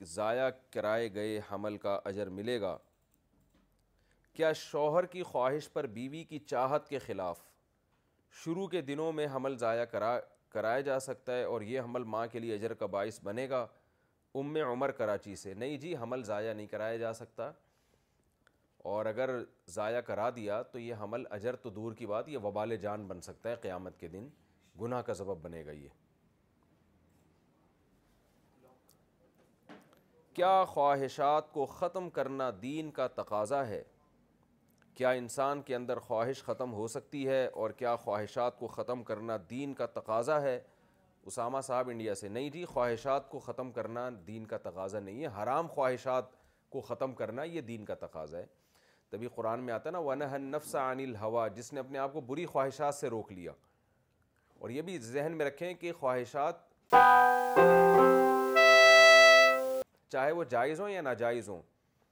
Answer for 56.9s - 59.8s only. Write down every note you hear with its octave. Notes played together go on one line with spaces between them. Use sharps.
B3 G5 G#5
F3 G4 C5
C4 G4
E5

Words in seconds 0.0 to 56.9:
ضائع کرائے گئے حمل کا اجر ملے گا کیا شوہر کی خواہش پر بیوی کی چاہت کے خلاف شروع کے دنوں میں حمل ضائع کرا کرایا جا سکتا ہے اور یہ حمل ماں کے لیے اجر کا باعث بنے گا ام عمر کراچی سے نہیں جی حمل ضائع نہیں کرایا جا سکتا اور اگر ضائع کرا دیا تو یہ حمل اجر تو دور کی بات یہ وبال جان بن سکتا ہے قیامت کے دن گناہ کا سبب بنے گا یہ کیا خواہشات کو ختم کرنا دین کا تقاضا ہے کیا انسان کے اندر خواہش ختم ہو سکتی ہے اور کیا خواہشات کو ختم کرنا دین کا تقاضا ہے اسامہ صاحب انڈیا سے نہیں جی خواہشات کو ختم کرنا دین کا تقاضا نہیں ہے حرام خواہشات کو ختم کرنا یہ دین کا تقاضا ہے تبھی قرآن میں آتا ہے نا ون ہن نفس عن الحوا جس نے اپنے آپ کو بری خواہشات سے روک لیا اور یہ بھی ذہن میں رکھیں کہ خواہشات